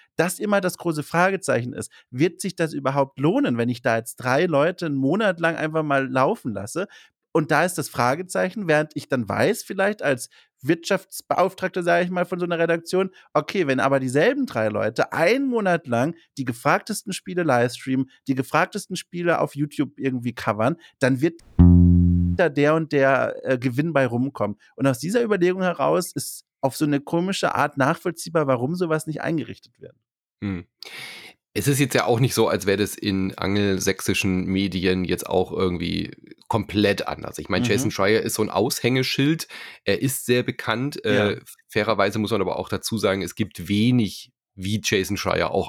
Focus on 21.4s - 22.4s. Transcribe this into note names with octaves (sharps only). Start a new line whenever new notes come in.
F2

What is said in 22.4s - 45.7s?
da der und der äh, Gewinn bei rumkommen. Und aus dieser Überlegung heraus ist auf so eine komische Art nachvollziehbar, warum sowas nicht eingerichtet wird. Hm. Es ist jetzt ja auch nicht so, als wäre das in angelsächsischen Medien jetzt auch irgendwie komplett anders. Ich meine, mhm. Jason Schreier ist so ein Aushängeschild. Er ist sehr bekannt. Äh, ja. Äh, fairerweise muss man aber auch dazu sagen, es gibt wenig wie Jason Schreier auch